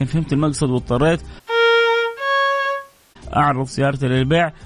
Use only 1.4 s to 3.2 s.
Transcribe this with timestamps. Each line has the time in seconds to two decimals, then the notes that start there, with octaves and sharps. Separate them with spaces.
1.51 A#4
2.19 C#5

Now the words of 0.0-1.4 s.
فهمت المقصد واضطريت